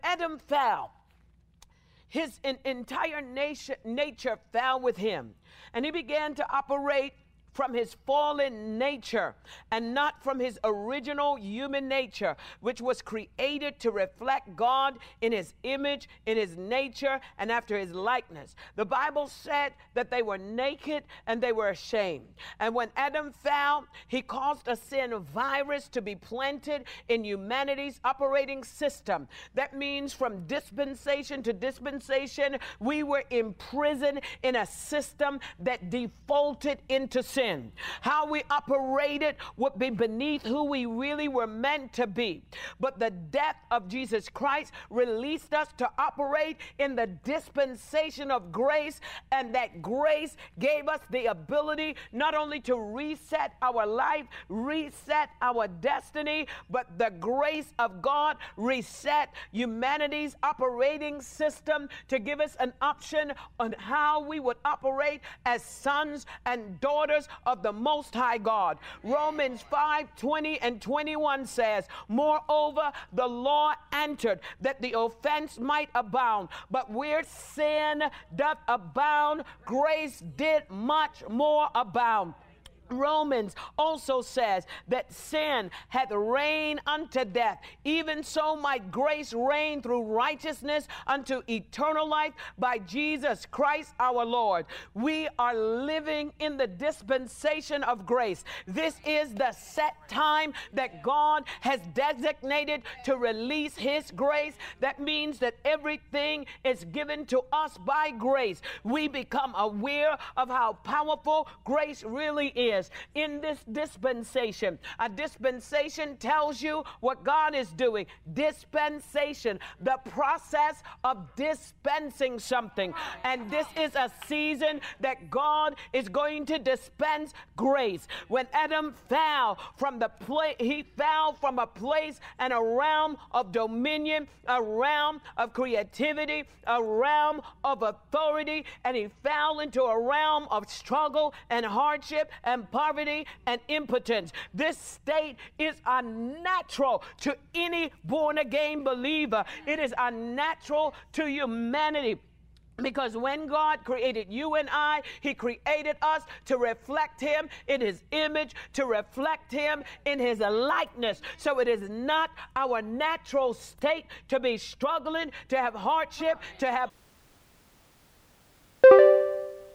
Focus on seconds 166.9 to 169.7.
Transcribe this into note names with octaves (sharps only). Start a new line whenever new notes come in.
C5
G4
D5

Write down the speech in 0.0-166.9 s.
Adam fell, his entire nation, nature fell with him, and he began to operate from his fallen nature and not from his original human nature, which was created to reflect God in his image, in his nature, and after his likeness. The Bible said that they were naked and they were ashamed. And when Adam fell, he caused a sin virus to be planted in humanity's operating system. That means from dispensation to dispensation, we were imprisoned in a system that defaulted into sin. How we operated would be beneath who we really were meant to be. But the death of Jesus Christ released us to operate in the dispensation of grace, and that grace gave us the ability not only to reset our life, reset our destiny, but the grace of God reset humanity's operating system to give us an option on how we would operate as sons and daughters of the Most High God. Romans 5 20 and 21 says, Moreover, the law entered that the offense might abound, but where sin doth abound, grace did much more abound. Romans also says that sin hath reigned unto death. Even so might grace reign through righteousness unto eternal life by Jesus Christ our Lord. We are living in the dispensation of grace. This is the set time that God has designated to release his grace. That means that everything is given to us by grace. We become aware of how powerful grace really is is in this dispensation. A dispensation tells you what God is doing. Dispensation, the process of dispensing something. And this is a season that God is going to dispense grace. When Adam fell from the place, he fell from a place and a realm of dominion, a realm of creativity, a realm of authority, and he fell into a realm of struggle and hardship and poverty and impotence. This state is unnatural to any born again believer, it is unnatural to humanity. Because when God created you and I, He created us to reflect Him in His image, to reflect Him in His likeness. So it is not our natural state to be struggling, to have hardship, to have